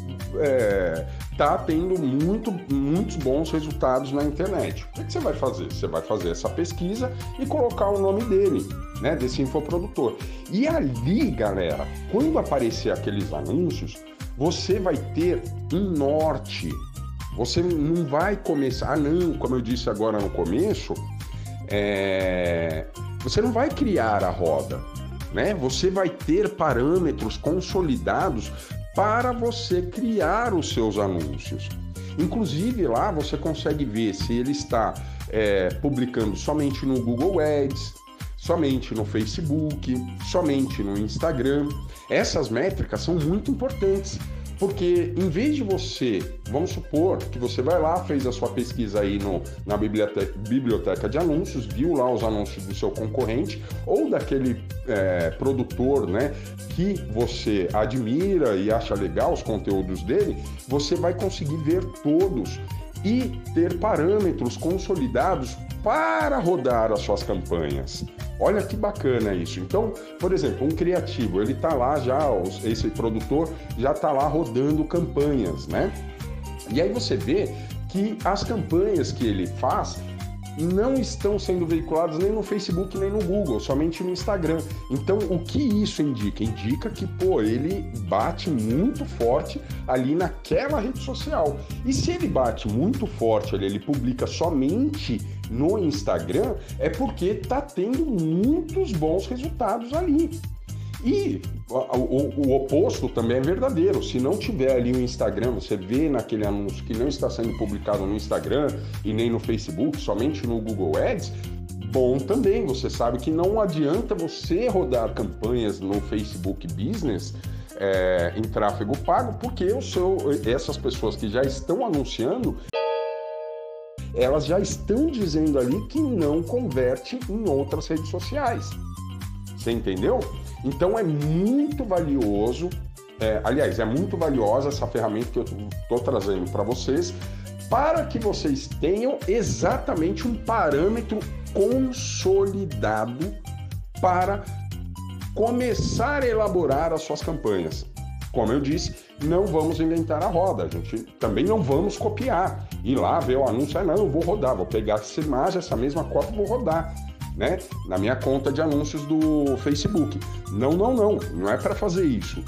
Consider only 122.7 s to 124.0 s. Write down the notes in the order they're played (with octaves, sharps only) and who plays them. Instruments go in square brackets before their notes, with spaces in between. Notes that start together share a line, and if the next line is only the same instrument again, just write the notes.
[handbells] A#4 C#5 D#5 A5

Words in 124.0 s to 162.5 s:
elas já estão dizendo ali que não converte em outras redes sociais. Você entendeu? Então é muito valioso, é, aliás, é muito valiosa essa ferramenta que eu estou trazendo para vocês, para que vocês tenham exatamente um parâmetro consolidado para começar a elaborar as suas campanhas. Como eu disse, não vamos inventar a roda, a gente também não vamos copiar. Ir lá ver o anúncio, ah, não, eu vou rodar, vou pegar essa imagem, essa mesma cópia, vou rodar né? Na minha conta de anúncios do Facebook. Não, não, não. Não é para fazer isso.